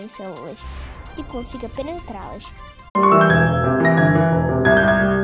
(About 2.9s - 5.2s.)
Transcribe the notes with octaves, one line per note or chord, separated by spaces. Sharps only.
G3 C6
C#6
E3 E6
G6
E1 G#6
E1
C3
E3 A#6
G1 G#6
E3
E1
C3
C2 G#6
G6
C2
G#6
G3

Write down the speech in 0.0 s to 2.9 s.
as células e consiga penetrá-las.